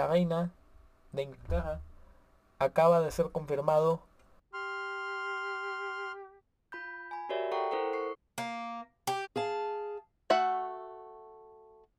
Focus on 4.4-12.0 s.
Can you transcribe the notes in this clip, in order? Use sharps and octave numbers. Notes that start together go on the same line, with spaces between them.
G4 C6 F6
F4 B5 G6
G#5 B5
F#4 G4 A#4 C#5 D5 E5
A4 F#5 G5 A#5 C#6
E4 A4 A#4 C5 F#5
C#6 C7
A#3
G4
G#4 F5 A5
A3 F#4 E5 F#5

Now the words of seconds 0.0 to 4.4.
reina de Inglaterra. Acaba de ser confirmado